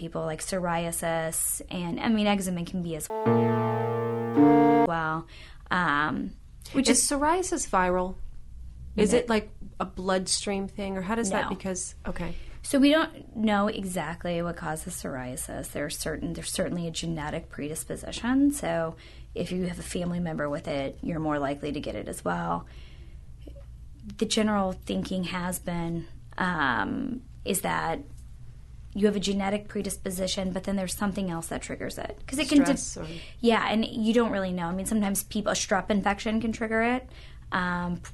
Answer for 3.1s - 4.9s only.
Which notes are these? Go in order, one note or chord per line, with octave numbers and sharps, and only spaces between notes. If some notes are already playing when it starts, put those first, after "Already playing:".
Already playing: A3
A#2
D3 A#3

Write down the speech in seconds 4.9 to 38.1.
well. Um, which is, is psoriasis viral? Is it like a bloodstream thing, or how does no. that? Because okay, so we don't know exactly what causes psoriasis. There's certain there's certainly a genetic predisposition. So if you have a family member with it, you're more likely to get it as well. The general thinking has been um, is that you have a genetic predisposition, but then there's something else that triggers it because it can. De- yeah, and you don't really know. I mean, sometimes people a strep infection can trigger it. Um,